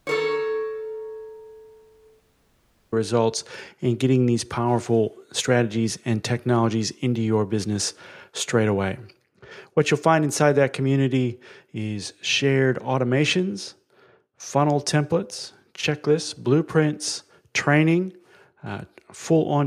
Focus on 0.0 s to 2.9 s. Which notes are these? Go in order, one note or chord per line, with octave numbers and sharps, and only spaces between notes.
A4 A#4 C#5